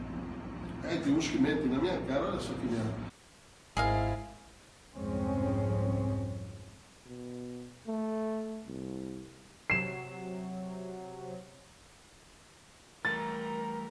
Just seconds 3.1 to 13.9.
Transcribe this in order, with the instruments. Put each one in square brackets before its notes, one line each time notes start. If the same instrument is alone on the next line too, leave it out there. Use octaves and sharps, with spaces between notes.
[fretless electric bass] G#1 [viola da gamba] G#2 E4 [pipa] G#4 A#4 F5
[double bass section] C2 F2 G#2 G#3 C4 C#4
[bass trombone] B2
A3
C2
[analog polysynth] C3 F#3 [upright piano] C7 E7
[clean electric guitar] E3 G3 A3 [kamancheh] A#4 A#5 [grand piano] A6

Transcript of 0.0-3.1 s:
Aí tem uns que mentem na minha cara, olha só que merda.